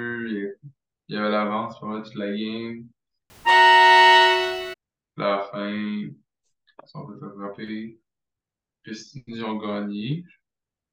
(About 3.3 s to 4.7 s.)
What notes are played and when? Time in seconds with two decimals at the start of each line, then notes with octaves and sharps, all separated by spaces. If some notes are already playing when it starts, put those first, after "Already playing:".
3.47 F#4 E5 F#5 A#5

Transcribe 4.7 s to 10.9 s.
Puis la fin, ils sont fait attraper. Pistons, ils ont gagné.